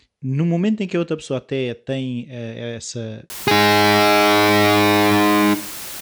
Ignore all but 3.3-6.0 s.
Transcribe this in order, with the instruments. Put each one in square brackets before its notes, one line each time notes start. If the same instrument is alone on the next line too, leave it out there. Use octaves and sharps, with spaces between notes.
[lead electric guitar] D#4 G#4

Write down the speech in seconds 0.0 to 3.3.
no momento em que a outra pessoa até tem eh, essa.